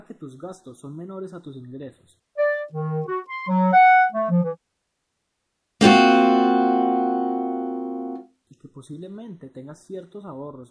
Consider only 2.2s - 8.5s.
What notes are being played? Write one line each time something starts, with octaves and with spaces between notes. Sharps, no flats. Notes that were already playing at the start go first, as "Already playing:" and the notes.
D5
D#3
F#4
C6
F#3
F#5
A3
F3
E3
A#3 C4 F4 F#4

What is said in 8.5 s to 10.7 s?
y que posiblemente tengas ciertos ahorros